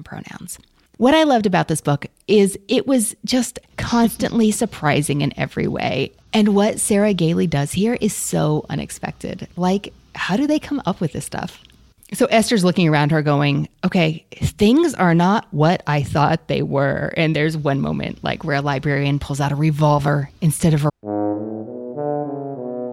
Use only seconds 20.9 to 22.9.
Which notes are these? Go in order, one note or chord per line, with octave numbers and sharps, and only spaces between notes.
G#2
A2
B2
D3
C#3
B2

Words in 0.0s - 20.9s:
pronouns. What I loved about this book is it was just constantly surprising in every way. And what Sarah Gailey does here is so unexpected. Like, how do they come up with this stuff? So Esther's looking around her going, okay, things are not what I thought they were. And there's one moment like where a librarian pulls out a revolver instead of a